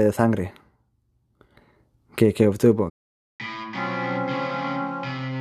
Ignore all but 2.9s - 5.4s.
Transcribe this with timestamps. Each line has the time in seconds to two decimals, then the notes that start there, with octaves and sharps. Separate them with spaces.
3.41 A2
3.74 B2 F3 F#3 C4 C#4
4.29 C#3 A3
5.04 C3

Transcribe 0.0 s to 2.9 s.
de sangre que, que obtuvo,